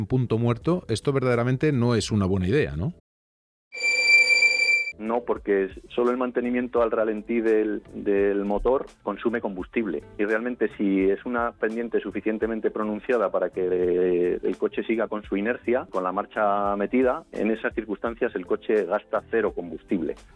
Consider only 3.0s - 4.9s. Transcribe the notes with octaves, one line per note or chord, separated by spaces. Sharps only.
D7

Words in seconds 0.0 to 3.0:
en punto muerto, esto verdaderamente no es una buena idea, ¿no?